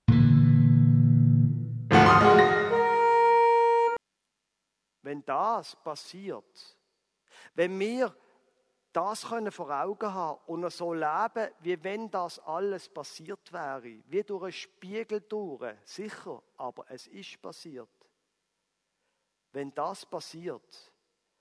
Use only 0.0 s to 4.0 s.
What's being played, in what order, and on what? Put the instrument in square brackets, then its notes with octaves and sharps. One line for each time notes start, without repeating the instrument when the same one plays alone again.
[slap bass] A#2 D3 E3
[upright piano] G#1 D2 F3 F#5
C6 D#6 F6
G#3 F#4
A#6
[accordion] A#4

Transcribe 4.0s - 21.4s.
Wenn das passiert, wenn wir das können vor Augen haben und so leben, wie wenn das alles passiert wäre, wie durch einen Spiegel durch, sicher, aber es ist passiert. Wenn das passiert,